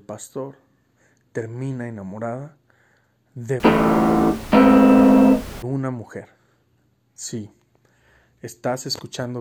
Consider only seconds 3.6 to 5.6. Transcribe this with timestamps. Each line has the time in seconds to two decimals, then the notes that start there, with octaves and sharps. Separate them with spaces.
3.64 D2 A2 D3 E3 G3 A3
4.53 G#3 A3 C4 B4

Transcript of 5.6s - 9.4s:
una mujer. Sí, estás escuchando